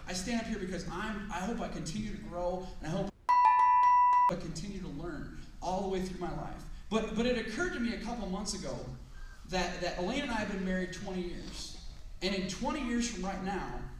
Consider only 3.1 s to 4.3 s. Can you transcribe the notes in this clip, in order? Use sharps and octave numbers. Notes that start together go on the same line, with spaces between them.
B5
A5
B5
B5
B5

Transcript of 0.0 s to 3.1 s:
I stand up here because I'm, I hope I continue to grow and I hope